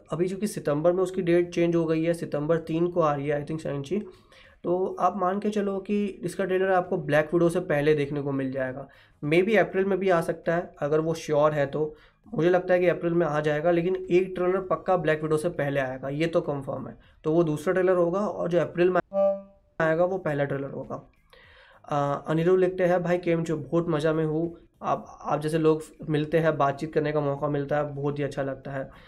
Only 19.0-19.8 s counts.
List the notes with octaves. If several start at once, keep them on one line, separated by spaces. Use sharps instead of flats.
G3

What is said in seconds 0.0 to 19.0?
अभी चूँकि सितंबर में उसकी डेट चेंज हो गई है, सितंबर तीन को आ रही है आई थिंक शेंग ची तो आप मान के चलो कि इसका ट्रेलर आपको ब्लैक विडो से पहले देखने को मिल जाएगा। मे बी अप्रैल में भी आ सकता है, अगर वो श्योर है तो। मुझे लगता है कि अप्रैल में आ जाएगा, लेकिन एक ट्रेलर पक्का ब्लैक विडो से पहले आएगा, ये तो कंफर्म है। तो वो दूसरा ट्रेलर होगा और जो अप्रैल में